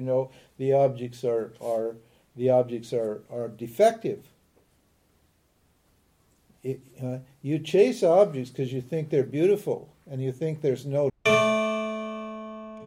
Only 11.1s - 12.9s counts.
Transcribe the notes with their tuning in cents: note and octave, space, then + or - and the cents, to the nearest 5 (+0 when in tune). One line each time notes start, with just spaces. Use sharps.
A3 -15 D5 +0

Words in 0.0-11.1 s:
know the objects are, are the objects are, are defective. It, uh, you chase objects because you think they're beautiful and you think there's no